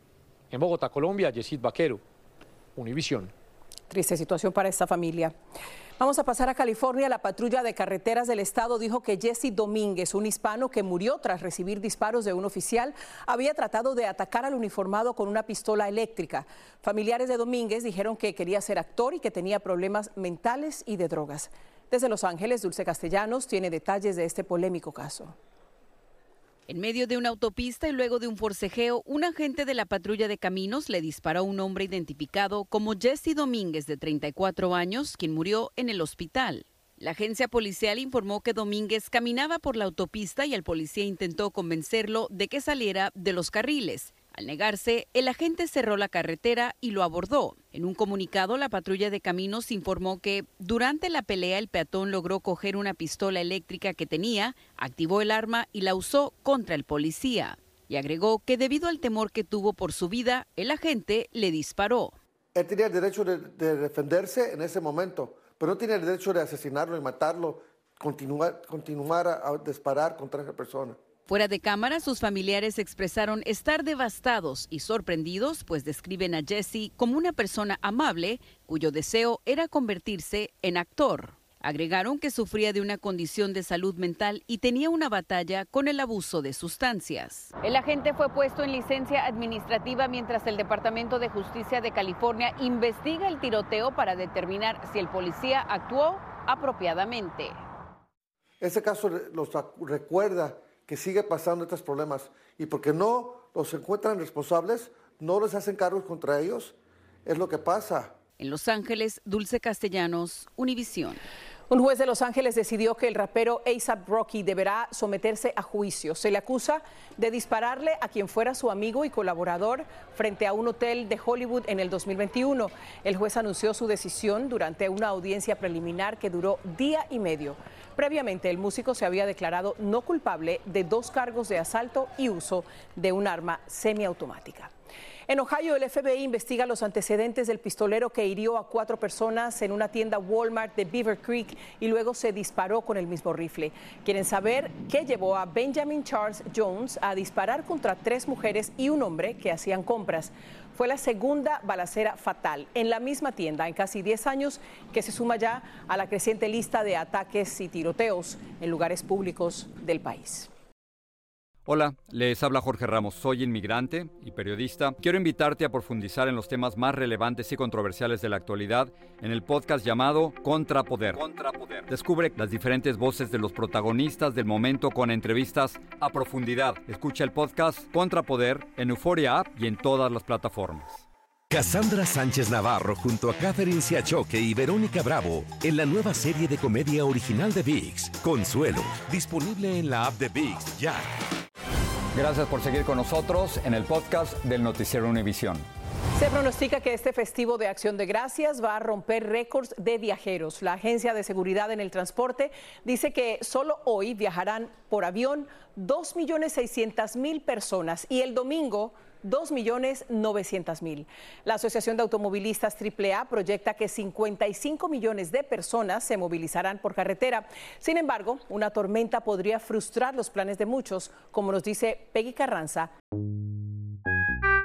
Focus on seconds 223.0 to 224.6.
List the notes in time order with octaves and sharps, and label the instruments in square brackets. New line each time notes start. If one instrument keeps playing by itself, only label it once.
[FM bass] G#2
[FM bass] F#2 [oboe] G#5
[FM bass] B1
[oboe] G4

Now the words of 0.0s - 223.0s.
En Bogotá, Colombia, Yesid Vaquero, Univisión. Triste situación para esta familia. Vamos a pasar a California. La patrulla de carreteras del estado dijo que Jesse Domínguez, un hispano que murió tras recibir disparos de un oficial, había tratado de atacar al uniformado con una pistola eléctrica. Familiares de Domínguez dijeron que quería ser actor y que tenía problemas mentales y de drogas. Desde Los Ángeles, Dulce Castellanos tiene detalles de este polémico caso. En medio de una autopista y luego de un forcejeo, un agente de la patrulla de caminos le disparó a un hombre identificado como Jesse Domínguez, de 34 años, quien murió en el hospital. La agencia policial informó que Domínguez caminaba por la autopista y el policía intentó convencerlo de que saliera de los carriles. Al negarse, el agente cerró la carretera y lo abordó. En un comunicado, la patrulla de caminos informó que durante la pelea el peatón logró coger una pistola eléctrica que tenía, activó el arma y la usó contra el policía. Y agregó que debido al temor que tuvo por su vida, el agente le disparó. Él tenía el derecho de, defenderse en ese momento, pero no tenía el derecho de asesinarlo y matarlo, continuar, continuar a disparar contra esa persona. Fuera de cámara, sus familiares expresaron estar devastados y sorprendidos, pues describen a Jesse como una persona amable cuyo deseo era convertirse en actor. Agregaron que sufría de una condición de salud mental y tenía una batalla con el abuso de sustancias. El agente fue puesto en licencia administrativa mientras el Departamento de Justicia de California investiga el tiroteo para determinar si el policía actuó apropiadamente. Ese caso los recuerda que sigue pasando estos problemas y porque no los encuentran responsables, no les hacen cargos contra ellos, es lo que pasa. En Los Ángeles, Dulce Castellanos, Univisión. Un juez de Los Ángeles decidió que el rapero ASAP Rocky deberá someterse a juicio. Se le acusa de dispararle a quien fuera su amigo y colaborador frente a un hotel de Hollywood en el 2021. El juez anunció su decisión durante una audiencia preliminar que duró día y medio. Previamente, el músico se había declarado no culpable de dos cargos de asalto y uso de un arma semiautomática. En Ohio, el FBI investiga los antecedentes del pistolero que hirió a cuatro personas en una tienda Walmart de Beaver Creek y luego se disparó con el mismo rifle. Quieren saber qué llevó a Benjamin Charles Jones a disparar contra tres mujeres y un hombre que hacían compras. Fue la segunda balacera fatal en la misma tienda en casi 10 años que se suma ya a la creciente lista de ataques y tiroteos en lugares públicos del país. Hola, les habla Jorge Ramos, soy inmigrante y periodista. Quiero invitarte a profundizar en los temas más relevantes y controversiales de la actualidad en el podcast llamado Contrapoder. Contrapoder. Descubre las diferentes voces de los protagonistas del momento con entrevistas a profundidad. Escucha el podcast Contrapoder en Euforia App y en todas las plataformas. Cassandra Sánchez Navarro junto a Catherine Siachoque y Verónica Bravo en la nueva serie de comedia original de VIX, Consuelo, disponible en la app de VIX ya. Gracias por seguir con nosotros en el podcast del Noticiero Univisión. Se pronostica que este festivo de Acción de Gracias va a romper récords de viajeros. La Agencia de Seguridad en el Transporte dice que solo hoy viajarán por avión 2.600.000 personas y el domingo 2.900.000. La Asociación de Automovilistas AAA proyecta que 55 millones de personas se movilizarán por carretera. Sin embargo, una tormenta podría frustrar los planes de muchos, como nos dice Peggy Carranza